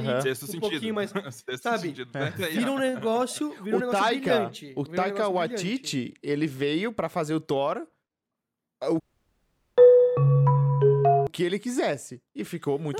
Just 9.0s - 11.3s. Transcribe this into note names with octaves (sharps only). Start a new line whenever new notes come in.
B4
C#3
B5
G#4
F5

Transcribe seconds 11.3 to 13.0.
que ele quisesse. E ficou muito